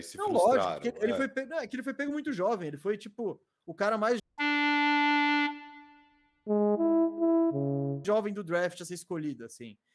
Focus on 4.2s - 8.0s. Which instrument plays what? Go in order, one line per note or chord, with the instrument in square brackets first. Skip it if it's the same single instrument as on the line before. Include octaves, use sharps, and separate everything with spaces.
[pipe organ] D4
[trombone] G#3
E4
E4
C#3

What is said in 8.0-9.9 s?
jovem do draft a ser escolhido, assim.